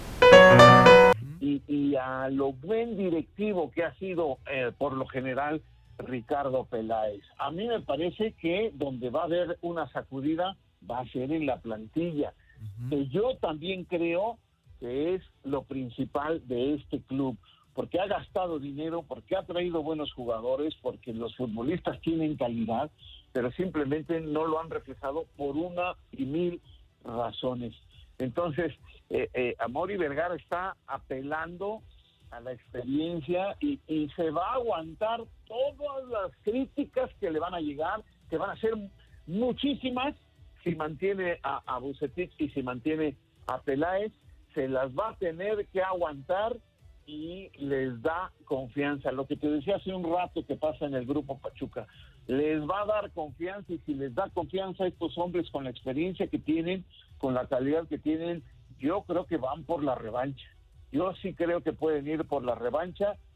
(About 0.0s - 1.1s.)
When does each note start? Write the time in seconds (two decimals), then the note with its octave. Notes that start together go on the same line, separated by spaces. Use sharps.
0.22 B4
0.32 F#3 C#5
0.50 B2
0.59 D5
0.68 F#3
0.85 F#3 B4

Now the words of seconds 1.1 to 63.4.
y, y a lo buen directivo que ha sido eh, por lo general Ricardo Peláez. A mí me parece que donde va a haber una sacudida va a ser en la plantilla que yo también creo que es lo principal de este club, porque ha gastado dinero, porque ha traído buenos jugadores, porque los futbolistas tienen calidad, pero simplemente no lo han reflejado por una y mil razones. Entonces, eh, eh, Amori Vergara está apelando a la experiencia y, se va a aguantar todas las críticas que le van a llegar, que van a ser muchísimas, si mantiene a, a y si mantiene a Peláez, se las va a tener que aguantar y les da confianza. Lo que te decía hace un rato que pasa en el grupo Pachuca, les va a dar confianza y si les da confianza a estos hombres con la experiencia que tienen, con la calidad que tienen, yo creo que van por la revancha. Yo sí creo que pueden ir por la revancha